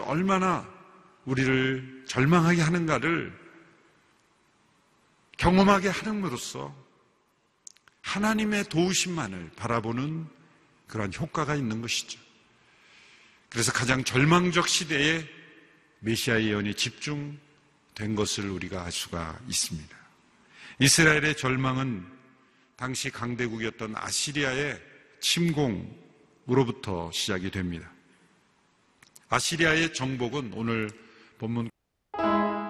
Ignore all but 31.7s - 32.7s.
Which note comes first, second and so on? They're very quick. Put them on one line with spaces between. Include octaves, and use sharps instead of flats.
G#4 E4 G#3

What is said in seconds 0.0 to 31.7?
얼마나 우리를 절망하게 하는가를 경험하게 하는으로써 하나님의 도우심만을 바라보는 그러한 효과가 있는 것이죠. 그래서 가장 절망적 시대에 메시아 예언이 집중 된 것을 우리가 알 수가 있습니다. 이스라엘의 절망은 당시 강대국이었던 아시리아의 침공으로부터 시작이 됩니다. 아시리아의 정복은 오늘 본문